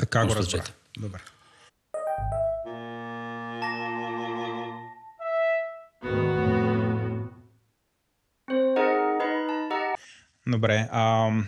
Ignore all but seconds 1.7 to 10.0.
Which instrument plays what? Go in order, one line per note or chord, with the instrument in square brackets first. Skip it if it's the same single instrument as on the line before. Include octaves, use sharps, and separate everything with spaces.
[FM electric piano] D#5
G5
G#1
E5
[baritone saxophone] A#2
[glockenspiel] A5 A#6
[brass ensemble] E5
[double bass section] D2 G#2 D#3 [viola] B3 F#4
[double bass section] F2 A2
[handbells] C4 C5
D#4 G#4 A#4 D#5 F#5 A#5
D#4 B4 D#5 B5
A5
G4 D#5 F#5 A#5 E6